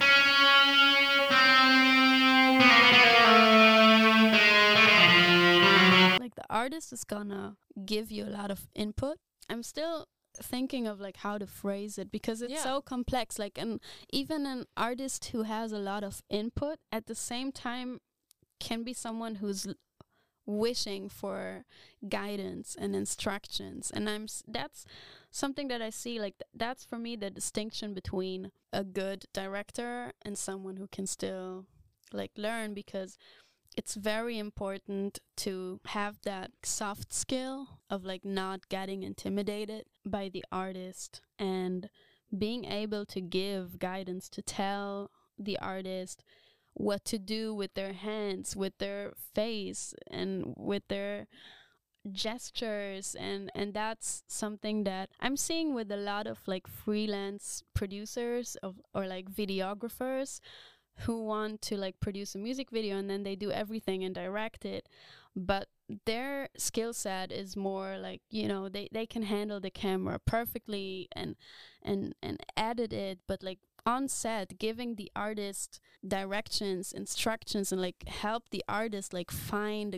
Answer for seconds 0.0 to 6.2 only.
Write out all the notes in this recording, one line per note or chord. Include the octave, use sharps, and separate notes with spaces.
C#4
C4
B3
A#3
B3
B3
A#3
A3
G#3
A3
G#3
F3
F3
G3
F#3
F#3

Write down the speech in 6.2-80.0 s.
Like the artist is gonna give you a lot of input. I'm still thinking of like how to phrase it because it's Yeah. so complex. Like and even an artist who has a lot of input at the same time can be someone who's wishing for guidance and instructions. And i'm that's something that i see like that's for me the distinction between a good director and someone who can still like learn because it's very important to have that soft skill of like not getting intimidated by the artist and being able to give guidance to tell the artist what to do with their hands, with their face, and with their gestures. And and that's something that I'm seeing with a lot of like freelance producers of or like videographers who want to like produce a music video and then they do everything and direct it. But their skill set is more like you know they, they can handle the camera perfectly and and and edit it but like on set giving the artist directions instructions and like help the artist like find a